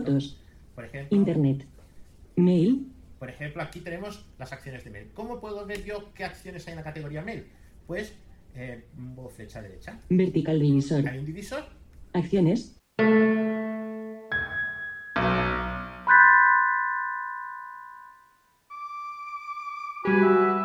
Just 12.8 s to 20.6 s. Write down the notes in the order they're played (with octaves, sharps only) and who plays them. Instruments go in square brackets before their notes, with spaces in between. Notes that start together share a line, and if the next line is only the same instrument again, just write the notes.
[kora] A3
[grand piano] G#6
B1
[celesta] B5 C6 F#6 G6 A6 B6
[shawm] D6
[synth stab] G3 G4 [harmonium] F#4 [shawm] B4 [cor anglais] G#5
[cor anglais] E5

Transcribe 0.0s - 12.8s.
Fotos. Por ejemplo, Internet. Mail. Por ejemplo, aquí tenemos las acciones de mail. ¿Cómo puedo ver yo qué acciones hay en la categoría mail? Pues, eh, flecha derecha. Vertical divisor. Hay un divisor. Acciones.